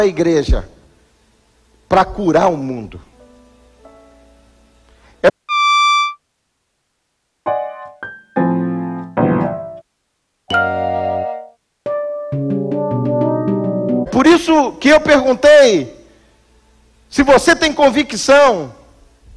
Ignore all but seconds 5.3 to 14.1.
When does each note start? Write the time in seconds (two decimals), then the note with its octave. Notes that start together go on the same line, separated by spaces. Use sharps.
5.51 D6
7.46 D5 D#5 F#5 G#5 C6
8.03 G6
8.36 A2 F3 C4 G#5 A6
9.17 A#1 G2 B2 D3 E3
9.42 D5 E5
10.50 F#2 A#3 D5 D#5 F5 F#5 F6 F#7
11.86 D5
12.32 C#3
12.50 G3
12.72 D4
12.91 B2
13.05 D4
13.21 D#4
13.48 G3
13.64 F#3
13.89 B3